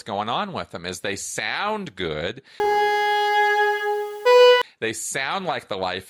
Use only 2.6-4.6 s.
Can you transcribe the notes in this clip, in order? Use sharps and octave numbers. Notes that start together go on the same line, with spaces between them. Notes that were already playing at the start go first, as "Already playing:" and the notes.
Already playing: G#4
B4